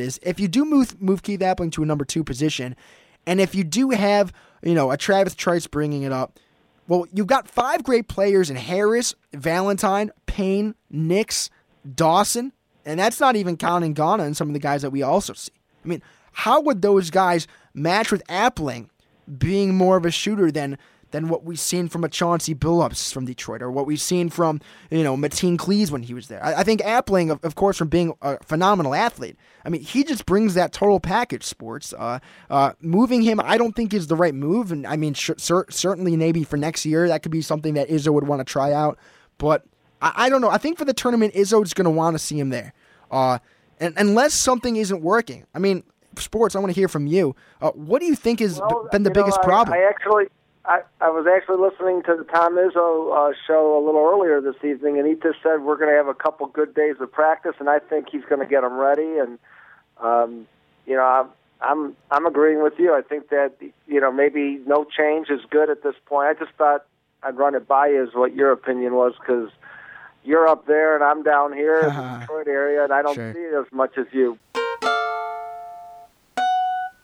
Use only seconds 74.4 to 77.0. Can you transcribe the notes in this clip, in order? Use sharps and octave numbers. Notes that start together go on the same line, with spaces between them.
A#4 C5
A4 D5 F5
F#5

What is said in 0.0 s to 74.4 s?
is if you do move move Keith Appling to a number two position, and if you do have you know a Travis Trice bringing it up, well, you've got five great players in Harris, Valentine, Payne, Nix, Dawson, and that's not even counting Gauna and some of the guys that we also see. I mean, how would those guys match with Appling being more of a shooter than than what we've seen from a Chauncey Billups from Detroit or what we've seen from, you know, Mateen Cleaves when he was there. I, I think Appling, of, of, course, from being a phenomenal athlete, I mean, he just brings that total package, sports. Uh, uh, moving him, I don't think is the right move. And I mean, sh- cer- certainly maybe for next year, that could be something that Izzo would want to try out. But I, I don't know. I think for the tournament, Izzo is going to want to see him there. Uh, and unless something isn't working. I mean, sports, I want to hear from you. Uh, what do you think has well, been the biggest know, I, problem? I actually, I, I was actually listening to the Tom Izzo uh, show a little earlier this evening, and he just said we're going to have a couple good days of practice, and I think he's going to get them ready. And um, you know, I'm, I'm I'm agreeing with you. I think that you know maybe no change is good at this point. I just thought I'd run it by you as what your opinion was because you're up there and I'm down here in the Detroit area, and I don't Sure. see it as much as you.